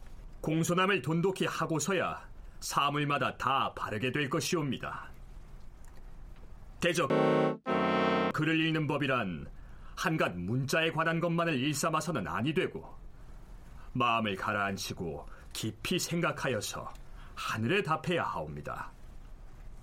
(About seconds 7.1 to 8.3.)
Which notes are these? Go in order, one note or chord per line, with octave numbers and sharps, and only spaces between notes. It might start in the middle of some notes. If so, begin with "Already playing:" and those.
Already playing: D#3 F#3 A3 C4
F#2 D#3 F#3 A3 C4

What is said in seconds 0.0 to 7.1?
공손함을 돈독히 하고서야 사물마다 다 바르게 될 것이옵니다. 대저